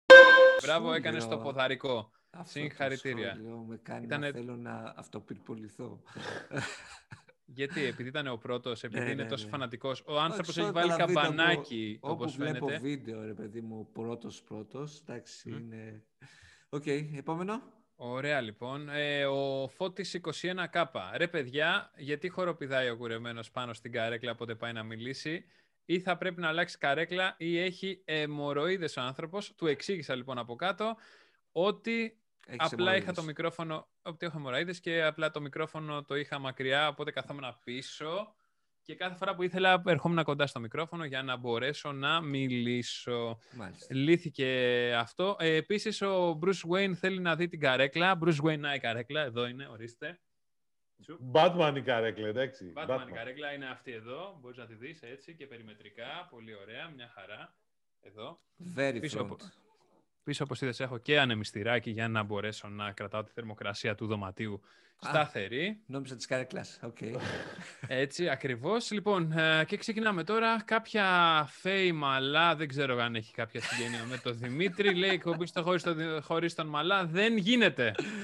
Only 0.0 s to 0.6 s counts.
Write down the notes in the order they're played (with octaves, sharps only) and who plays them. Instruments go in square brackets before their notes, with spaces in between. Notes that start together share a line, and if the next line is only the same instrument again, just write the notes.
[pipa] C5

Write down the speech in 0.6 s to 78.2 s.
Μπράβο, έκανες το ποδαρικό. Αυτό Συγχαρητήρια. Το με κάνει Ήτανε... να θέλω να αυτοπυρποληθώ. Γιατί, επειδή ήταν ο πρώτος, επειδή ναι, είναι ναι, τόσο ναι. φανατικός. Ο άνθρωπος έχει βάλει καμπανάκι, όπως φαίνεται. Βλέπω βίντεο, ρε παιδί μου, πρώτος πρώτος. Εντάξει, mm. είναι. OK, okay, επόμενο. Ωραία, λοιπόν. Ε, ο Φώτης 21K. Ρε παιδιά, γιατί χοροπηδάει ο κουρεμένος πάνω στην καρέκλα όποτε πάει να μιλήσει; Ή θα πρέπει να αλλάξει καρέκλα ή έχει αιμορροίδες ο άνθρωπος; Του εξήγησα λοιπόν από κάτω ότι απλά είχα το μικρόφωνο, ότι έχω αιμορροίδες και απλά το μικρόφωνο το είχα μακριά, οπότε καθόμουν πίσω και κάθε φορά που ήθελα ερχόμουν κοντά στο μικρόφωνο για να μπορέσω να μιλήσω. Μάλιστα. Λύθηκε αυτό. Ε, επίσης ο Bruce Wayne θέλει να δει την καρέκλα. Bruce Wayne, να η καρέκλα, εδώ είναι, ορίστε. Batman η καρέκλα, εντάξει. Batman, Batman. η καρέκλα είναι αυτή εδώ. Μπορείς να τη δεις έτσι και περιμετρικά. Πολύ ωραία, μια χαρά. Εδώ. Very πίσω, Πίσω, όπως είδες, έχω και ανεμιστηράκι για να μπορέσω να κρατάω τη θερμοκρασία του δωματίου σταθερή. Νόμιζα της καρέκλας. Okay. Έτσι, ακριβώς. Λοιπόν, ε, και ξεκινάμε τώρα. Κάποια φέη μαλά, δεν ξέρω αν έχει κάποια συγγένεια με τον Δημήτρη. Λέει, κομπή στο χωρίς, τον, χωρίς τον μαλά, δεν γίνεται.